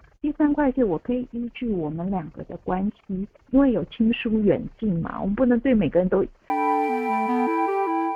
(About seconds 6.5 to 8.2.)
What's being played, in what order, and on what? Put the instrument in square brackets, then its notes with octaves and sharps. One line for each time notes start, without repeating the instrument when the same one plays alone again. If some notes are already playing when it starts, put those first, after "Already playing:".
Already playing: [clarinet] D4 [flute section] A4 G5 B5
[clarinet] B3
A3
B3
E4
G4
E4